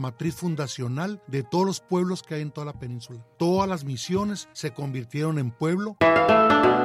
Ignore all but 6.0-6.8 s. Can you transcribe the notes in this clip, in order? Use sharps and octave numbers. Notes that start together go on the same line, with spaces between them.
E3
F5
A3
D4
B2